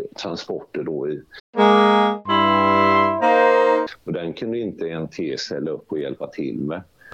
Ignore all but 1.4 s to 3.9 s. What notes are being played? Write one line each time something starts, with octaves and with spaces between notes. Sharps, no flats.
G#3 A#3
G2 E4 C6
A#3 D#4 C5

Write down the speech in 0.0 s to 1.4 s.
transporter då. I,